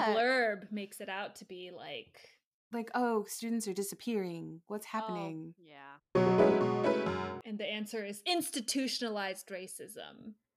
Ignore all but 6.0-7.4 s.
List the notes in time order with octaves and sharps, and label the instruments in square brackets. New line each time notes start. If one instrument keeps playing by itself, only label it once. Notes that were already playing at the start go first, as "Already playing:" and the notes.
[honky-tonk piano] B2 [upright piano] F#3
[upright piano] F#3
[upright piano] G#3 [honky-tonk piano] A3 C#4 E4 B4
[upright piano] G#3
[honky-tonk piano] B2
A3 C#4 E4 B4
F#2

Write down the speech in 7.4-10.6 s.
and the answer is institutionalized racism.